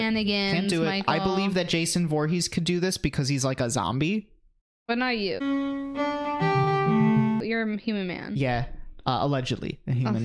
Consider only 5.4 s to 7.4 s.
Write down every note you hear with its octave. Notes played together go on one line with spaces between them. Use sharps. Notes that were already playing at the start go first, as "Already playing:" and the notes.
Already playing: C#4
D4
E3 G4
C#3
D3
E3 A3
D3
C#3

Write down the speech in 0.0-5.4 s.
Shenanigans. Can't do it. I believe that Jason Voorhees could do this because he's like a zombie. but not you.